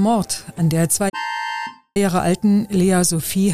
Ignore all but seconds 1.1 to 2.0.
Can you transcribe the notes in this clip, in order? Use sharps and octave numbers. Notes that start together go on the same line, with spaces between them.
A5 A#5 C6 G6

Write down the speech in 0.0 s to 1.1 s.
Mord an der zwei